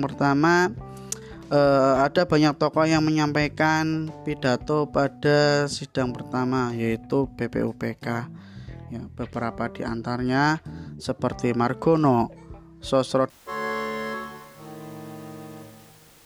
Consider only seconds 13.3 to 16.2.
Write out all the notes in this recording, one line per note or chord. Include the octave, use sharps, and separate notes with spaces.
D2 F#4 A4 C#5 C6
A2 D#3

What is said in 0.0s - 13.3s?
pertama eh, ada banyak tokoh yang menyampaikan pidato pada sidang pertama yaitu BPUPK. Ya, beberapa di antaranya seperti Margono, Sosro